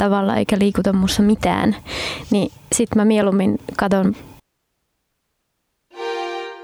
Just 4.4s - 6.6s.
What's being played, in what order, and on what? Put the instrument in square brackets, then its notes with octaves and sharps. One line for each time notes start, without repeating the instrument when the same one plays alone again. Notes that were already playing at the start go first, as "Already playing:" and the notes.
[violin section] F4 G4 A#4 G5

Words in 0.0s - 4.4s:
tavalla eikä liikuta mussa mitään, niin sitten mä mieluummin katon